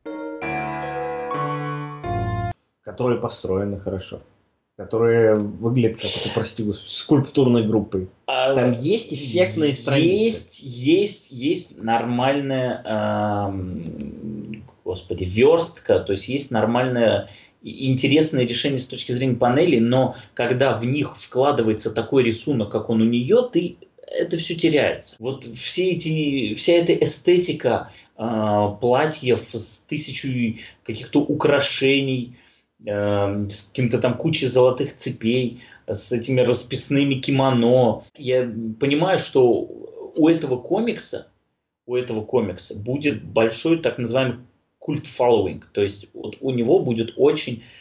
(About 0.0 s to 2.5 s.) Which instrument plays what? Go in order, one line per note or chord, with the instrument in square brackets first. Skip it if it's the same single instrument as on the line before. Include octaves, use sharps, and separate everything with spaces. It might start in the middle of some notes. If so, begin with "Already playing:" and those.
[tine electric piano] D#4 A#4 C#5
[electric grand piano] D2 E4 D7 [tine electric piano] F#5
[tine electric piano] B4 C5 F#5
[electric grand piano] D3 C#6
[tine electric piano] A1 F#2 A2 [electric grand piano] F4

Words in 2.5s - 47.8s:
которые построены хорошо. Которые выглядят как, это, прости, скульптурной группой. А, Там есть эффектные страницы. Есть, есть, есть нормальная, эм, господи, верстка, то есть есть нормальное интересное решение с точки зрения панелей, но когда в них вкладывается такой рисунок, как он у нее, ты это все теряется. Вот все эти, вся эта эстетика э, платьев с тысячей каких-то украшений, э, с каким-то там кучей золотых цепей, с этими расписными кимоно. Я понимаю, что у этого комикса, у этого комикса будет большой так называемый культ following. То есть вот у него будет очень